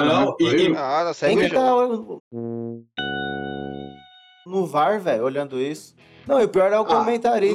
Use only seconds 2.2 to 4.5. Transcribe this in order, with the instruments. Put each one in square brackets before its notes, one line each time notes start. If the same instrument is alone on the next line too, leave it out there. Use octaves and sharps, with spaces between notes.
[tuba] A#2
[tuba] C#2 [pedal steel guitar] F#5